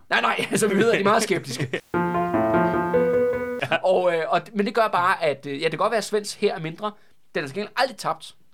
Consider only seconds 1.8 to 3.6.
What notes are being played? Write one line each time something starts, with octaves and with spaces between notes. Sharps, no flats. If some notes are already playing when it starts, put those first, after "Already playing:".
F3
F4
A2
F3
F3
B3
B3
B3